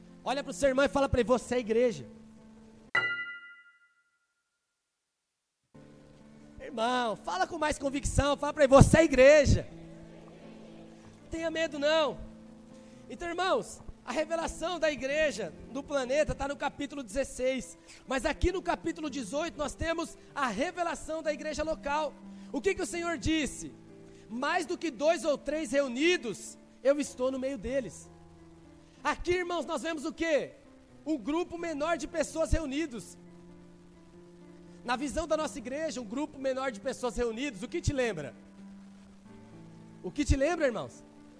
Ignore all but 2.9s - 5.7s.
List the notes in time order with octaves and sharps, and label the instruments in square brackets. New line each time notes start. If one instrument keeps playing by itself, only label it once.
[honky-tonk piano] F6 B6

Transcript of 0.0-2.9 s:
Olha para o seu irmão e fala para ele: você é igreja.